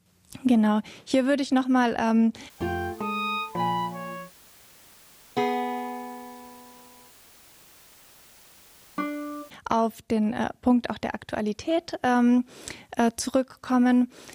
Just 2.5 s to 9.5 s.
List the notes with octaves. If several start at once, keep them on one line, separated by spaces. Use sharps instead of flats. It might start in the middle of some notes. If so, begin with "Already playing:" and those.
F2 A3 F4 G4 G5
G#3 A4 D#6
A#2 F3 F4 G#5 B5
C#5
B3 G#4
D4